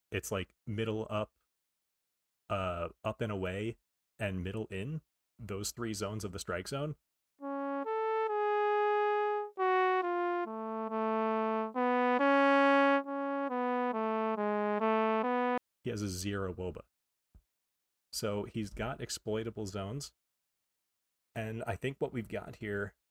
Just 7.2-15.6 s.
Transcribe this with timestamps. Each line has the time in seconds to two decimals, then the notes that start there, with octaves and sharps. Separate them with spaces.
7.41 C#4
7.85 A4
8.29 G#4
9.59 F#4
10.02 F4
10.46 A3
10.89 A3
11.76 B3
12.19 C#4
13.06 C#4
13.50 B3
13.93 A3
14.37 G#3
14.80 A3
15.24 B3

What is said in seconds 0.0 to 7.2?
It's like middle up, uh, up and away, and middle in. Those three zones of the strike zone.